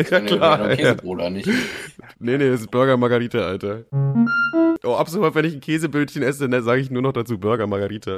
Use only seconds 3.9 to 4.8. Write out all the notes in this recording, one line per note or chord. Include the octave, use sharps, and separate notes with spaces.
C#3
A#3
F6
E4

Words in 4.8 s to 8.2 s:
Oh, absolut, wenn ich ein Käsebötchen esse, dann sage ich nur noch dazu Burger Margarita.